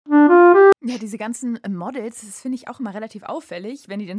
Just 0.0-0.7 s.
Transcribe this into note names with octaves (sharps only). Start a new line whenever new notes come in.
D4
F4
G4